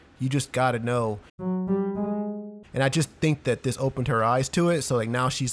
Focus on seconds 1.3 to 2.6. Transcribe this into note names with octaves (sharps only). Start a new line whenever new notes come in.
F#3
G3
G#3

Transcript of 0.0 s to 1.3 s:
you just got to know.